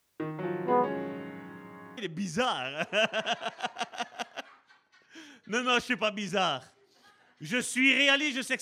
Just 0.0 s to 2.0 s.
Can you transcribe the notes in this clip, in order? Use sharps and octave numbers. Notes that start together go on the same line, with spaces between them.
D#3
F#3
F3
G#3 B3
C#4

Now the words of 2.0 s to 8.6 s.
il est bizarre. non, non, je ne suis pas bizarre. Je suis réaliste, je sais que